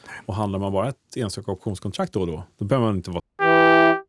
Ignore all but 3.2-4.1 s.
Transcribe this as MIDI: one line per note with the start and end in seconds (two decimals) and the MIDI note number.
3.41 3.91 52
3.41 3.98 67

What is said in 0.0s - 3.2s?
Och handlar man bara ett enstaka optionskontrakt då och då, då behöver man inte vara